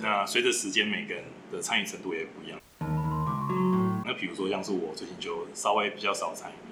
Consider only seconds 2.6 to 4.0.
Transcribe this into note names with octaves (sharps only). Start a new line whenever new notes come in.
D#2 A5
B5
D#2
C6
C#2 D6
C#6
F#3
C#6
A2 C#6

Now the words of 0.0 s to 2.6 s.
那随着时间，每个人的参与程度也不一样。